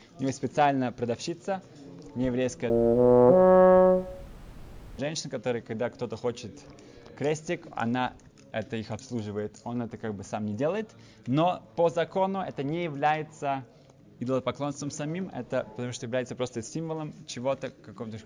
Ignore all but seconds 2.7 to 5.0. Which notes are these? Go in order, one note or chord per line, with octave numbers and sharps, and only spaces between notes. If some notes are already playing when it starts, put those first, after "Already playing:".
Already playing: A#2
B2
F#3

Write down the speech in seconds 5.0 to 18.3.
женщина, которая, когда кто-то хочет крестик, она это их обслуживает, он это как бы сам не делает, но по закону это не является идолопоклонством самим, это потому что является просто символом чего-то, какого-то,